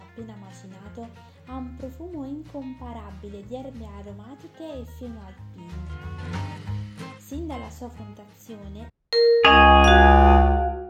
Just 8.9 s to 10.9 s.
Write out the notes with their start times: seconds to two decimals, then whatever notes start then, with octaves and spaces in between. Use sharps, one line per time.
9.13 A#4
9.45 C#2 C#4 G#4 D#5 G#5
9.84 F#4 F5